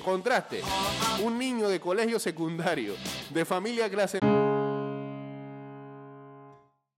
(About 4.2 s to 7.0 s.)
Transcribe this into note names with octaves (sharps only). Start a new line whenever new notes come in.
C#3 G#3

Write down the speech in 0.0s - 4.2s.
contraste, un niño de colegio secundario, de familia clase